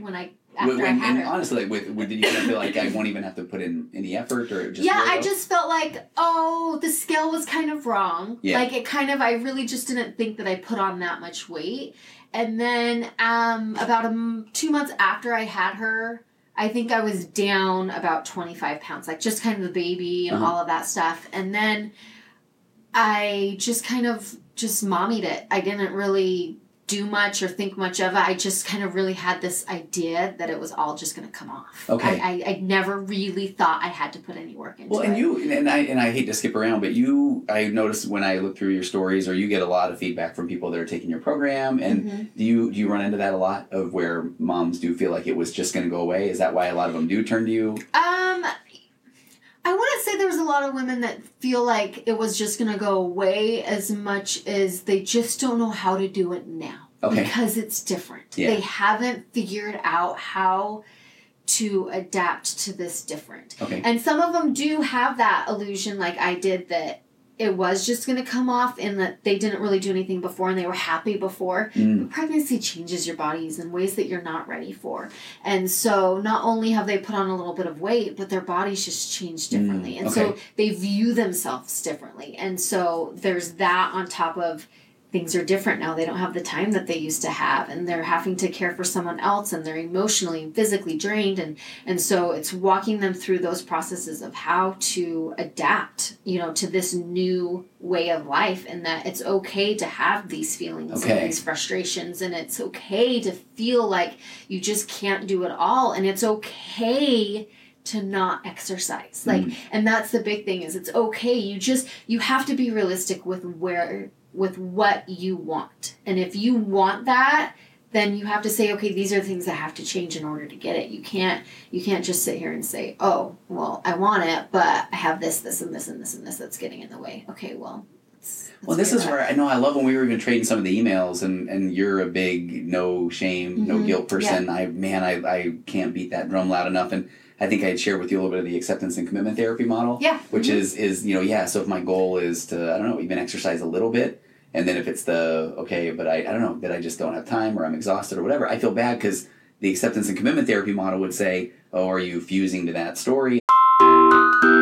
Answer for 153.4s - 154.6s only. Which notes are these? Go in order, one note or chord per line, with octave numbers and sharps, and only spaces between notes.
C6 E6
B3 E4 G4 C6 E6
D#6 F#6
F#6
B3 E4 G4 E6 G6